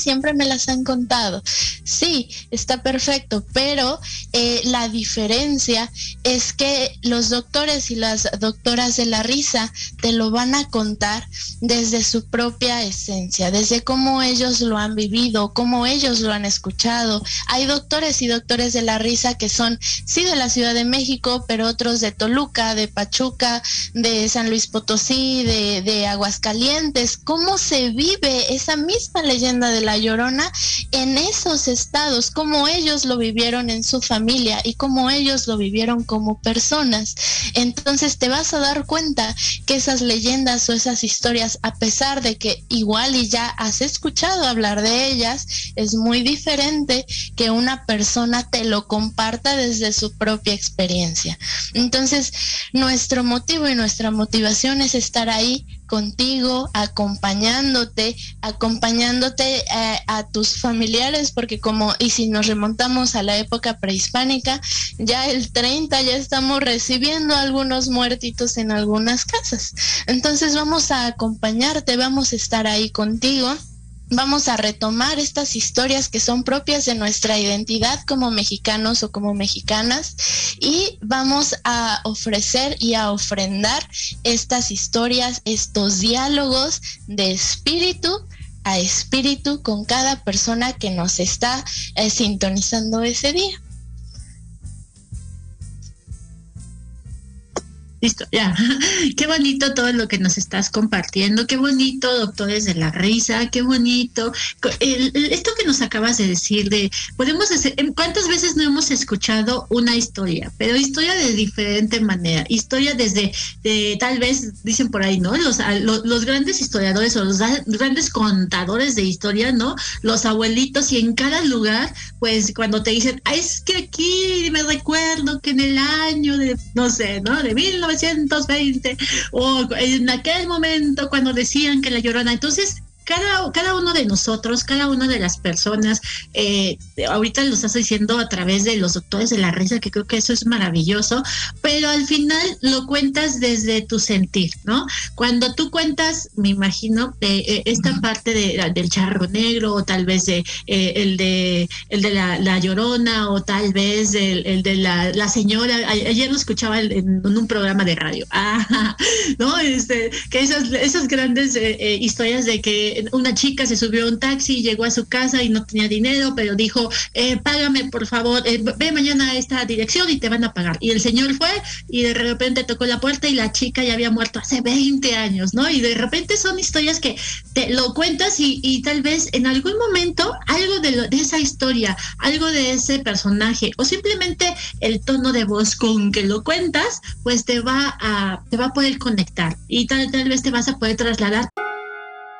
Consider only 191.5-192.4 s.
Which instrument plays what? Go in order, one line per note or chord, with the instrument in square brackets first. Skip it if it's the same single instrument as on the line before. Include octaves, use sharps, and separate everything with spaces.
[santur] G#4 F5 F#5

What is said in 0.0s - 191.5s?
siempre me las han contado. Sí, está perfecto, pero eh, la diferencia es que los doctores y las doctoras de la risa te lo van a contar desde su propia esencia, desde cómo ellos lo han vivido, cómo ellos lo han escuchado. Hay doctores y doctores de la risa que son, sí, de la Ciudad de México, pero otros de Toluca, de Pachuca, de San Luis Potosí, de, de Aguascalientes. ¿Cómo se vive esa misma leyenda de la Llorona en esos estados? ¿Cómo ellos lo vivieron en su familia y cómo ellos lo vivieron como personas? Entonces te vas a dar cuenta que esas leyendas o esas historias, a pesar de que igual y ya has escuchado hablar de ellas, es muy diferente que una persona te lo comparta desde su propia experiencia. Entonces, nuestro motivo y nuestra motivación es estar ahí contigo, acompañándote, acompañándote eh, a tus familiares, porque como, y si nos remontamos a la época prehispánica, ya el 30 ya estamos recibiendo algunos muertitos en algunas casas. Entonces vamos a acompañarte, vamos a estar ahí contigo vamos a retomar estas historias que son propias de nuestra identidad como mexicanos o como mexicanas y vamos a ofrecer y a ofrendar estas historias, estos diálogos de espíritu a espíritu con cada persona que nos está eh, sintonizando ese día. Listo, ya. Qué bonito todo lo que nos estás compartiendo. Qué bonito, doctores de la risa. Qué bonito. esto que nos acabas de decir de, podemos hacer, ¿cuántas veces no hemos escuchado una historia? Pero historia de diferente manera. Historia desde, de, tal vez, dicen por ahí, ¿no? Los, los, grandes historiadores o los grandes contadores de historia, ¿no? Los abuelitos y en cada lugar, pues cuando te dicen, ah, es que aquí me recuerdo que en el año de, no sé, ¿no? De 1900 1920 o en aquel momento cuando decían que la llorona. Entonces, cada, cada uno de nosotros, cada una de las personas, eh, ahorita lo estás diciendo a través de los doctores de la risa, que creo que eso es maravilloso, pero al final lo cuentas desde tu sentir, ¿no? Cuando tú cuentas, me imagino, eh, esta parte de, del charro negro, o tal vez de, eh, el de el de la, llorona, o tal vez el, de la, señora, ayer lo escuchaba en, un programa de radio, ah, ¿no? Este, que esas, esas grandes eh, historias de que una chica se subió a un taxi, llegó a su casa y no tenía dinero, pero dijo, eh, págame por favor, eh, ve mañana a esta dirección y te van a pagar. Y el señor fue y de repente tocó la puerta y la chica ya había muerto hace 20 años, ¿no? Y de repente son historias que te lo cuentas y, tal vez en algún momento algo de, esa historia, algo de ese personaje o simplemente el tono de voz con que lo cuentas, pues te va a, te va a poder conectar y tal vez te vas a poder trasladar